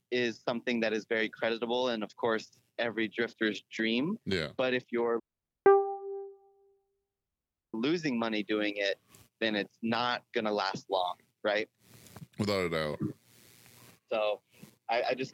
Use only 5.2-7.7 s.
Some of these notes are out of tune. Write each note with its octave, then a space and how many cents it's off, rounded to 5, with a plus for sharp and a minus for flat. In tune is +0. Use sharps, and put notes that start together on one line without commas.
G4 +10